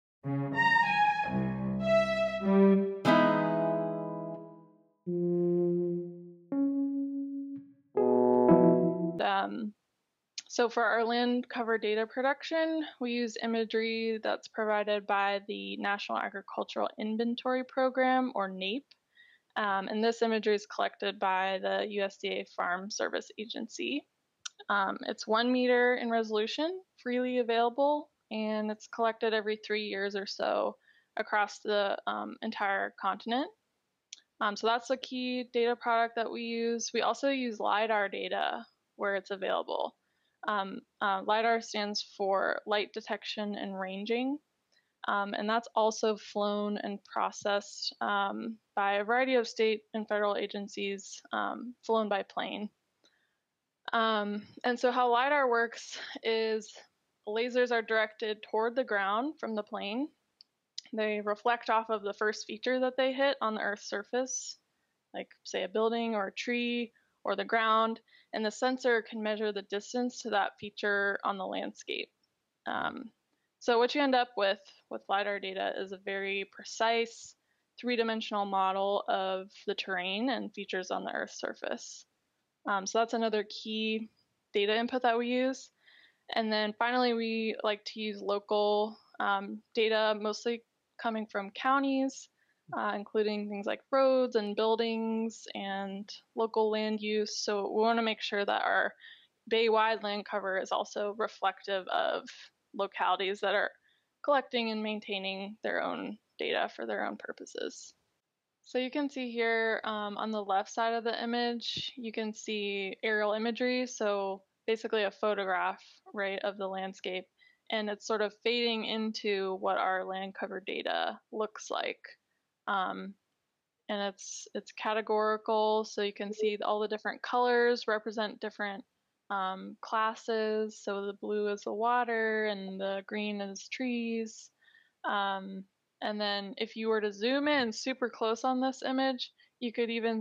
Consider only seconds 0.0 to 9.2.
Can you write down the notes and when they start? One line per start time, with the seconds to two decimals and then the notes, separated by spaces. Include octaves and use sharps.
0.24 C#3
0.56 A#5
0.87 G#5
1.29 C2
1.83 E5
2.44 G3
3.05 E3 G#3 B3 D#4 E4
5.08 F3
6.52 C#4
7.97 B2 G#4
8.49 F3 E4